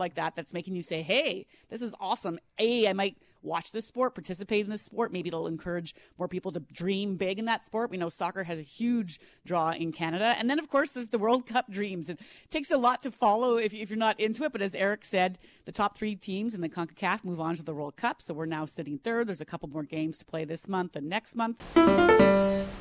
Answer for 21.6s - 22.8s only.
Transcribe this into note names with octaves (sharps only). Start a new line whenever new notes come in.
E4
G3
F4
A4
G3